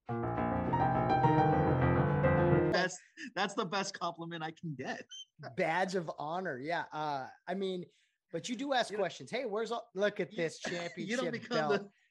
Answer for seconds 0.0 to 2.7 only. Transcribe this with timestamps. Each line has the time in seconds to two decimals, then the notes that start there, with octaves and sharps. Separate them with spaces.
0.09 A#2
0.23 A#1
0.37 A#1
0.51 F2
0.66 F1
0.73 A#5
0.80 A#1 G5
0.95 A#1
1.09 F1 G5
1.23 D#3 A#5
1.37 G1 G5
1.52 F2
1.67 F1
1.81 F2
1.95 G1
2.09 G1
2.23 F2 C5
2.38 F3
2.52 D#3